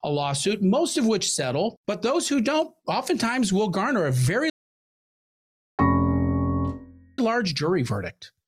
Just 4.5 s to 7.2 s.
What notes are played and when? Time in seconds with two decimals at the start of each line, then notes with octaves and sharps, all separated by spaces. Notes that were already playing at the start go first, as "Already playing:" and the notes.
5.79 F1 C#4 B5 C#6 A#6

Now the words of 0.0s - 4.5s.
a lawsuit, most of which settle. But those who don't oftentimes will garner a very